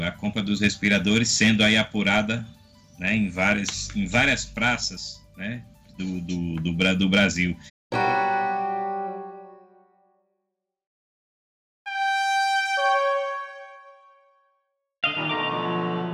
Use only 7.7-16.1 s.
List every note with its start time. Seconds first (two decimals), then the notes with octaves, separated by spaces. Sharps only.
7.92 F#3 G3 F#4
11.88 G5
12.78 C#5
15.04 D3 D#5 F5
15.16 A#2 D#3 G3 D4
15.29 B2 D3 A3 D#5 A#5 D6
15.51 F3 F#3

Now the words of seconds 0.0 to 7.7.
A compra dos respiradores sendo aí apurada né, em, várias, em várias praças né, do, do, do, do, Brasil.